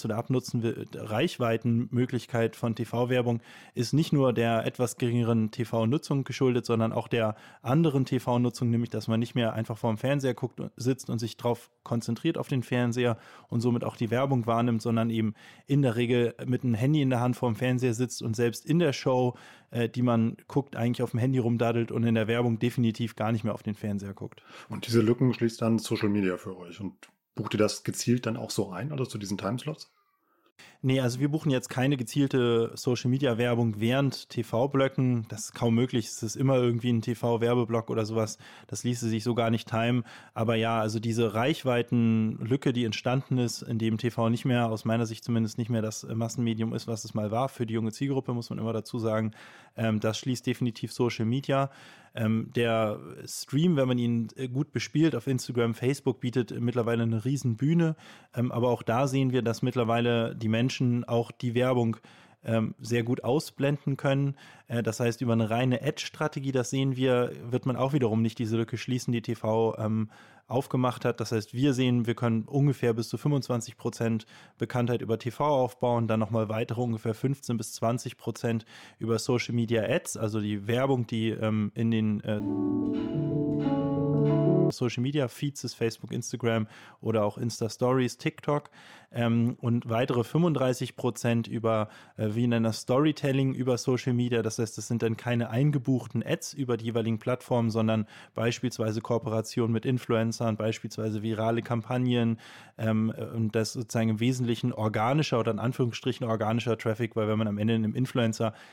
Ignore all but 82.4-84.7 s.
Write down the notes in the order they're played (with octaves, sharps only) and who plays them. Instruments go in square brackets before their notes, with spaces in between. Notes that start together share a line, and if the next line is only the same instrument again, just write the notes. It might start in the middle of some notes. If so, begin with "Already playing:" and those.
Already playing: [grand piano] A2 G#3 D4
F#4
B2
A3
E4
D3
D3
A3
C#4
D3
D3
A3
E4
F#3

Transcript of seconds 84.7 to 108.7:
Social Media Feeds ist, Facebook, Instagram oder auch Insta Stories, TikTok ähm, und weitere 35 Prozent über, äh, wie nennen das, Storytelling über Social Media. Das heißt, das sind dann keine eingebuchten Ads über die jeweiligen Plattformen, sondern beispielsweise Kooperation mit Influencern, beispielsweise virale Kampagnen, ähm, und das sozusagen im Wesentlichen organischer oder in Anführungsstrichen organischer Traffic, weil wenn man am Ende einem Influencer